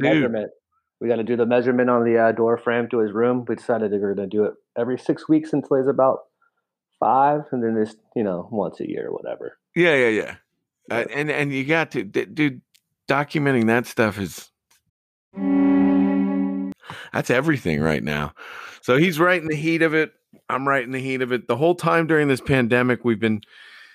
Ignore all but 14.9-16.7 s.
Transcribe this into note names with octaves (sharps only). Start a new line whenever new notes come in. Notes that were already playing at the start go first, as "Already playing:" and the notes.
G3 C#4